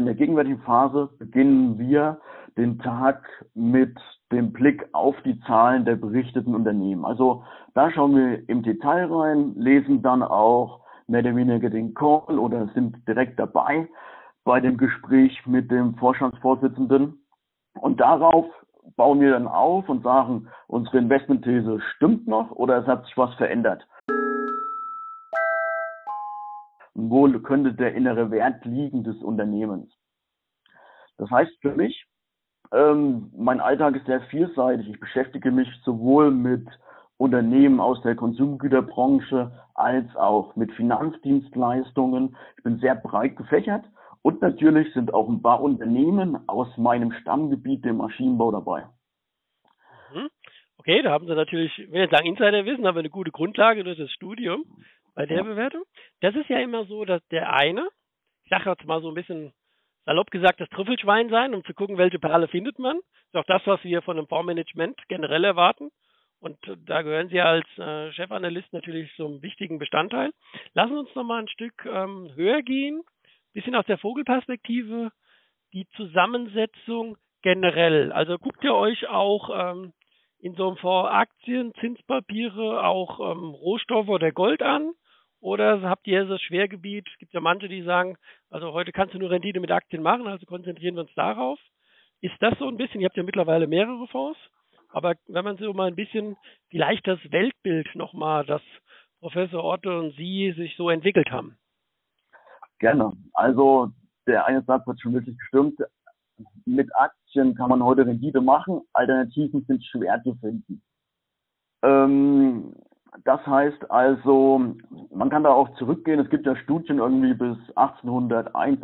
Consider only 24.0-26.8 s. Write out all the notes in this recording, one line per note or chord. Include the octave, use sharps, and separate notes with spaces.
B3 C#4 G#4 A4 E6 G#6
E6
E5 G5 E6 G6 B6
G#5 C6